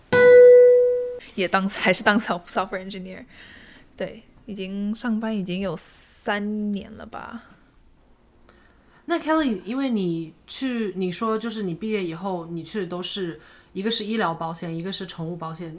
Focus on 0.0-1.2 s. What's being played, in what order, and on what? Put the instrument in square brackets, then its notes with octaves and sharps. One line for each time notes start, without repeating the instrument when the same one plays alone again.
[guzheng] B4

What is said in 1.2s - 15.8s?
也当 还是当 soft software engineer，对，已经上班已经有三年了吧。那 Kelly，因为你去，你说就是你毕业以后，你去的都是 一个是医疗保险，一个是宠物保险。